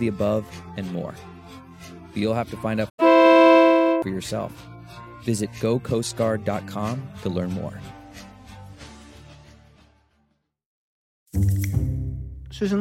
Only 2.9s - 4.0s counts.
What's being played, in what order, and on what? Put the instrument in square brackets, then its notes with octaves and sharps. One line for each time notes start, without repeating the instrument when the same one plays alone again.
[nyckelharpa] E4 C5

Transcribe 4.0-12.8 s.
for yourself. Visit gocoastguard.com to learn more. Susan,